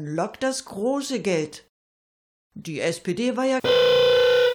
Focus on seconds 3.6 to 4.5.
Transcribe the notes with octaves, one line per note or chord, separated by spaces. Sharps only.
B4 C5